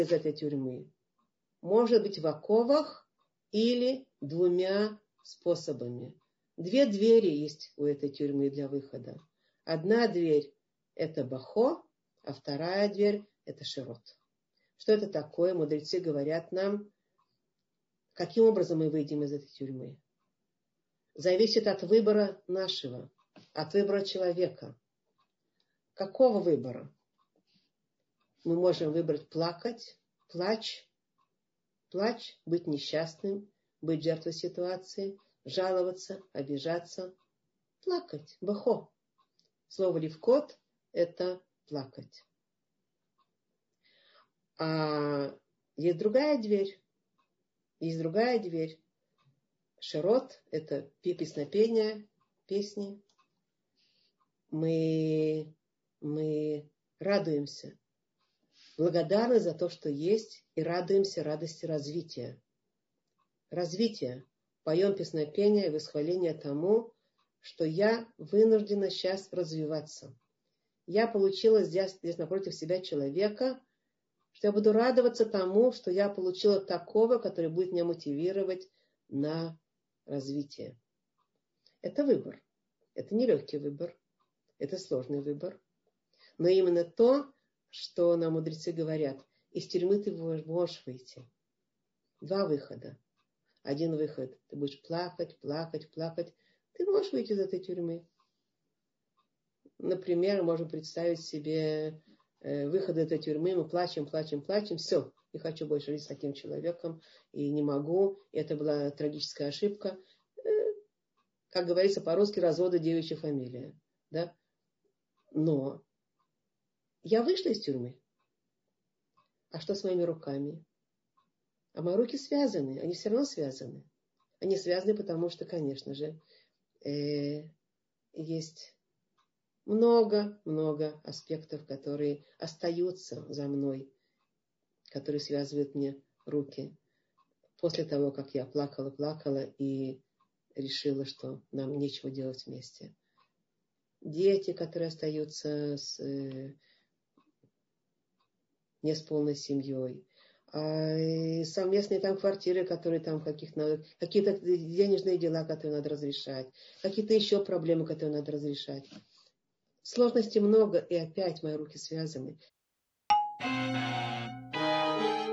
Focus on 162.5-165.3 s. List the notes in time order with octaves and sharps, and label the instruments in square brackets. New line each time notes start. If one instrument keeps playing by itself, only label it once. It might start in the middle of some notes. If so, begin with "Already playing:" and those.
[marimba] G#5
[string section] B1 C4 F#5 [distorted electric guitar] B2 C5
[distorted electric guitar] A#2
[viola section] D#3 D#4 D#5 [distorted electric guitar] B4 [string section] G5 G#5
[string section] A3 G#4 G5 [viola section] A4